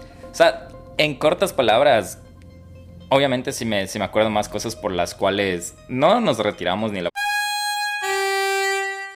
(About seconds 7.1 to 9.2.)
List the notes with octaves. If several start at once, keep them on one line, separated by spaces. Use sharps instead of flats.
G#5
G4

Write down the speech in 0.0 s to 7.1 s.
o sea, en cortas palabras, obviamente si me, me acuerdo más cosas por las cuales no nos retiramos ni la